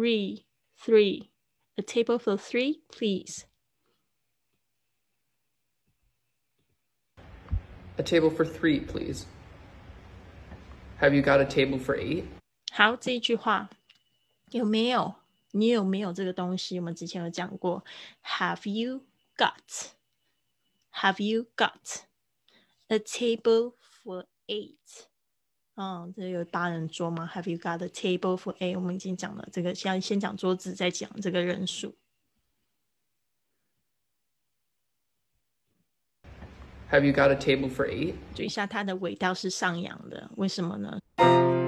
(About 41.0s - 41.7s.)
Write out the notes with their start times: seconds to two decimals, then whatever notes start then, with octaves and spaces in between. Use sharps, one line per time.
41.19 C3 F3 C4 F4 A#5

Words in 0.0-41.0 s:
Three, three. A table for three, please. A table for three, please. Have you got a table for eight? 好，这一句话有没有？你有没有这个东西？我们之前有讲过。Have you got? Have you got a table for eight? 嗯，这有八人桌吗？Have you got a table for eight？我们已经讲了这个，先先讲桌子，再讲这个人数。Have you got a table for eight? 注意一下，它的尾调是上扬的，为什么呢？